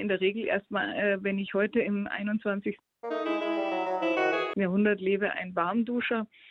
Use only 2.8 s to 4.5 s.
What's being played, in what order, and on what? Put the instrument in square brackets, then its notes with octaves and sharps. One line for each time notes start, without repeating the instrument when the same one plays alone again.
[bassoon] A#3
[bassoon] A3 [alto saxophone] D#4
[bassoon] G#3 [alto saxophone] E4
[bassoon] G#3 [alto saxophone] E4
[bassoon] G3
F#3
F#3
[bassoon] F3 [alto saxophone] E4
[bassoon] D#3 [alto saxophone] F#4
[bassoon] E3 [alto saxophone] G#4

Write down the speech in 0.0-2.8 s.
In der Regel erstmal, äh, wenn ich heute im 21.